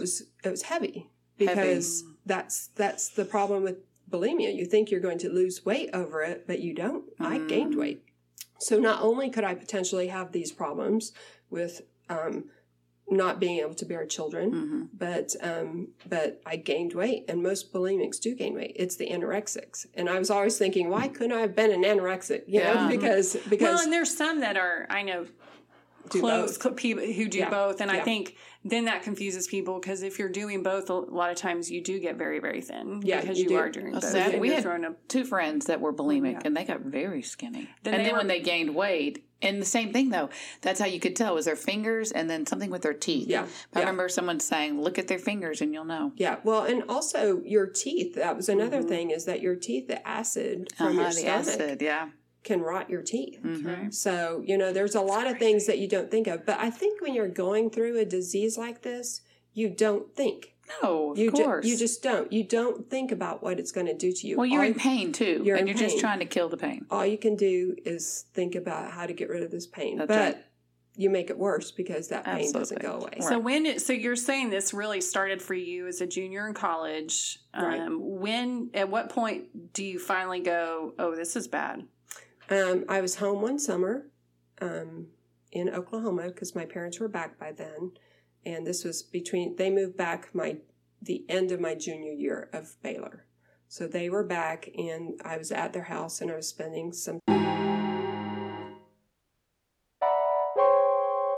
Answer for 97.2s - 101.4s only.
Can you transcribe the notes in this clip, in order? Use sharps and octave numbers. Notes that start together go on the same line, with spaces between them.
G#2 E3 F#4 G4 G#5
D5 E5 F#5 A#5 B5
G#4 C5 C#5 G5 C6 C#6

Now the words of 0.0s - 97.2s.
it was it was heavy because that's that's the problem with bulimia. You think you're going to lose weight over it, but you don't. I gained weight. So not only could I potentially have these problems with um, not being able to bear children, Mm-hmm. but um, but I gained weight, and most bulimics do gain weight. It's the anorexics, and I was always thinking, why couldn't I have been an anorexic? You know, Yeah. because Well, and there's some that are I know Do close both. people who do Yeah. both, and I think then that confuses people because if you're doing both, a lot of times you do get very very thin. Yeah, because you you, are doing Well, both. sad. We had throwing two friends that were bulimic Yeah. and they got very skinny. Then and then were- when they gained weight, and the same thing though, that's how you could tell was their fingers and then something with their teeth. Yeah, I yeah. remember someone saying, "Look at their fingers and you'll know." Yeah, well, and also your teeth. That was another thing is that your teeth, the acid from Uh-huh, your the stomach, acid, yeah. can rot your teeth. Mhm. So you know, there's a lot of things that you don't think of. But I think when you're going through a disease like this, you don't think. No, of You ju- course. you just don't. You don't think about what it's going to do to you. well, you're all, in pain too, You're and in you're just trying to kill the pain. all you can do is think about how to get rid of this pain. That's but right. you make it worse because that pain doesn't go away. Right. So when it, so you're saying this really started for you as a junior in college. Right. Um, when at what point do you finally go, oh, this is bad? Um, I was home one summer um, in Oklahoma because my parents were back by then, and this was between. They moved back my the end of my junior year of Baylor, so they were back, and I was at their house, and I was spending some